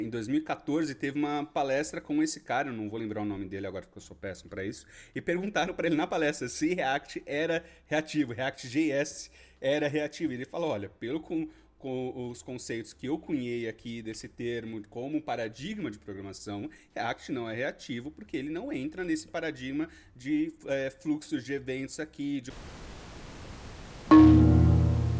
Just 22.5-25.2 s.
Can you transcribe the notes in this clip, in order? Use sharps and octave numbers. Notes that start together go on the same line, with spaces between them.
E2 A#2 D#4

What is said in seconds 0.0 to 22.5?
em 2014 teve uma palestra com esse cara, não vou lembrar o nome dele agora porque eu sou péssimo para isso, e perguntaram para ele na palestra se React era reativo, React.js era reativo. E ele falou: olha, pelo com com os conceitos que eu cunhei aqui desse termo como paradigma de programação, React não é reativo porque ele não entra nesse paradigma de é, fluxos de eventos aqui, de